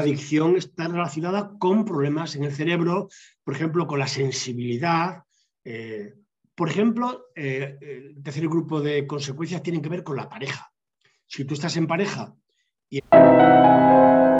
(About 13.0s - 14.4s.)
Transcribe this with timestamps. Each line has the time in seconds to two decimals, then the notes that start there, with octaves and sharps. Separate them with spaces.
13.12 C3 E3 C4 D#4 E5
13.39 F#5
13.64 G#5
13.90 C5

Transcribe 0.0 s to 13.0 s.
adicción está relacionada con problemas en el cerebro, por ejemplo, con la sensibilidad. Eh, por ejemplo, eh, el tercer grupo de consecuencias tienen que ver con la pareja. Si tú estás en pareja y